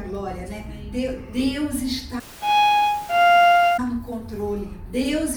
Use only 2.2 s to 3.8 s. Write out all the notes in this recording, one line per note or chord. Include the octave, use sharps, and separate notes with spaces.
G#5
F5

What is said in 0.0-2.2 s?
glória, né? Deus está